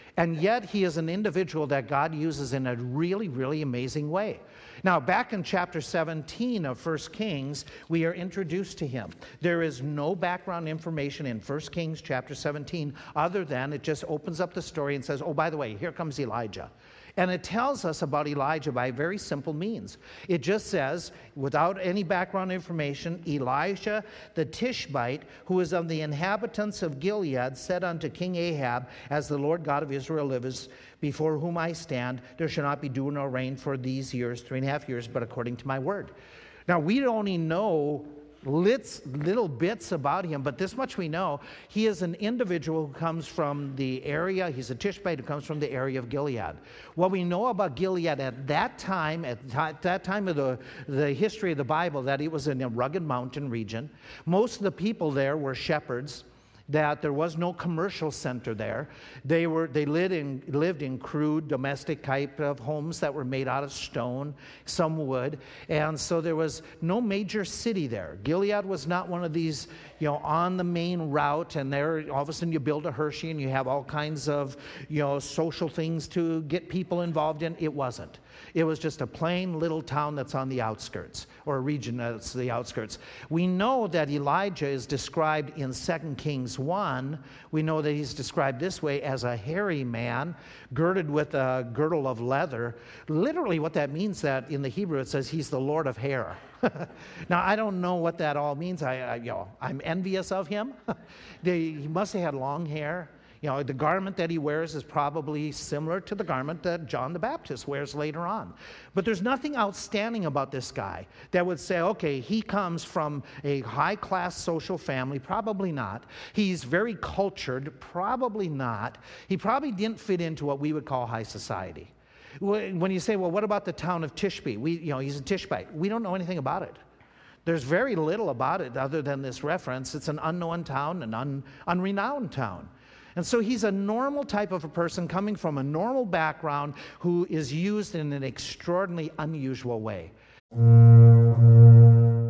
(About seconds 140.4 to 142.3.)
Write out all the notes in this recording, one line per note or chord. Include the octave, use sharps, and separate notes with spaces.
A#2
A#2